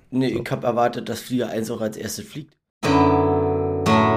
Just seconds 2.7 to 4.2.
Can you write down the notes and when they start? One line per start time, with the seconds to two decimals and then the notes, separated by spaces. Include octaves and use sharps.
2.83 F#2 D3 F#3 B3 E4
3.86 A2 F#3 A3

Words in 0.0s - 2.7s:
Nee, ich habe erwartet, dass Flieger 1 auch als erstes fliegt.